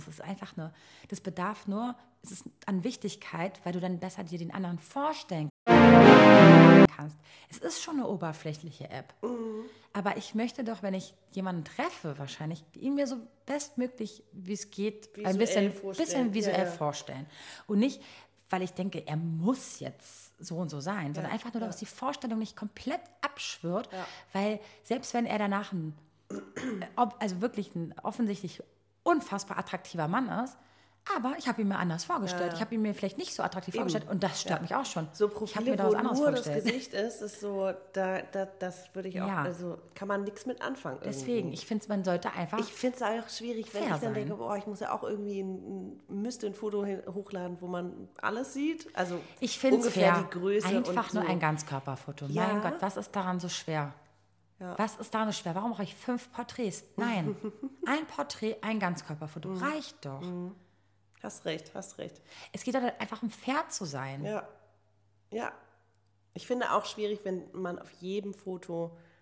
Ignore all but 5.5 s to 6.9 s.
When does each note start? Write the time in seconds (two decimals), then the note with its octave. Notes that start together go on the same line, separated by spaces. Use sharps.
5.66 F2 D3 F3 A#3
6.00 B2 G#3 C4 D#4
6.34 E3 G3 C4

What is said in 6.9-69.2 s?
kannst. Es ist schon eine oberflächliche App. Aber ich möchte doch, wenn ich jemanden treffe, wahrscheinlich, ihn mir so bestmöglich, wie es geht, ein Visuell bisschen, vorstellen. bisschen visuell Ja, ja. vorstellen. Und nicht, weil ich denke, er muss jetzt so und so sein, sondern einfach nur, dass die Vorstellung nicht komplett abschwirrt, weil selbst wenn er danach ein, ob, also wirklich ein offensichtlich unfassbar attraktiver Mann ist, aber ich habe ihn mir anders vorgestellt. Ich habe ihn mir vielleicht nicht so attraktiv vorgestellt und das stört mich auch schon. So ich habe mir Profile, da wo was anderes nur das. Gesicht ist, ist so, da, da, das würde ich auch, Ja. also kann man nichts mit anfangen. Deswegen, irgendwie. ich finde, man sollte einfach Ich finde es auch schwierig, wenn ich dann sein. denke, boah, ich muss ja auch irgendwie ein, müsste ein Foto hochladen, wo man alles sieht. Also Ich ungefähr fair. die Größe Einfach nur so. ein Ganzkörperfoto. Ja. Mein Gott, was ist daran so schwer? Was ist daran so schwer? Warum brauche ich fünf Porträts? Nein, ein Porträt, ein Ganzkörperfoto. Mhm. Reicht doch. Hast recht, hast recht. Es geht doch einfach um fair zu sein. Ja. Ja. Ich finde auch schwierig, wenn man auf jedem Foto